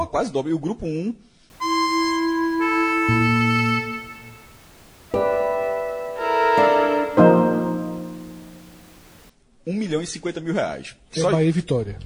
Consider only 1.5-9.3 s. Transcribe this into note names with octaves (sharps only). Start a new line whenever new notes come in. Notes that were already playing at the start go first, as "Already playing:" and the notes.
E4 C6
E4
A4
A#2
G4 B4 D5 E5
E4 A4 A#4
D4 F5
F3 A#3 D#4 C5